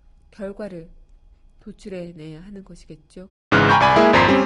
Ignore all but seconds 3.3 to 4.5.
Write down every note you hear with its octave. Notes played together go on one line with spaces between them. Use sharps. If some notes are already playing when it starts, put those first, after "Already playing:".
G#1 G#2 C#3 E3 F6 F#6
G5 G#5 A#5 B5 C#6 G6
C2 D5 G#5 B5
G#3 A#3 E4 G#4 E5
G#1 F2 C5 A#5 B6 C7
G3 C4 C#4